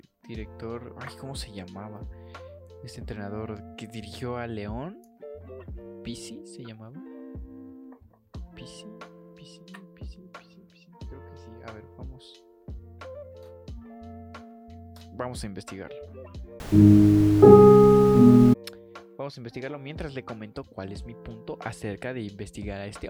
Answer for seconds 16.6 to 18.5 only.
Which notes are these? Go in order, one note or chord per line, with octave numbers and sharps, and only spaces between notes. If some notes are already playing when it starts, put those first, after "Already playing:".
G#2 D#3 G#3
C3 G3 G#4
B2 G#3